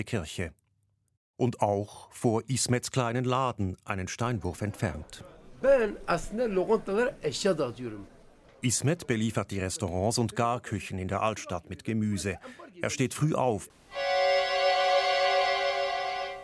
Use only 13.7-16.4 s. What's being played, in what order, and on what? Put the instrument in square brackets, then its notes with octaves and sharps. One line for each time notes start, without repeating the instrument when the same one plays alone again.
[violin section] G4 C5 C#5 F5 F#5